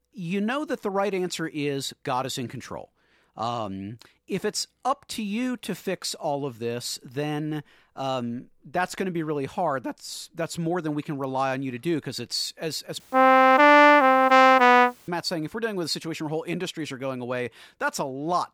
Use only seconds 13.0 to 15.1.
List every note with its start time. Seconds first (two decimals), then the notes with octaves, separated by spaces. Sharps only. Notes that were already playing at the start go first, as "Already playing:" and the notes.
13.14 C4
13.58 D4
14.01 C4
14.30 C4
14.60 B3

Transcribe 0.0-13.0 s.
you know that the right answer is God is in control. Um, if it's up to you to fix all of this, then um, that's going to be really hard. That's that's more than we can rely on you to do because it's as as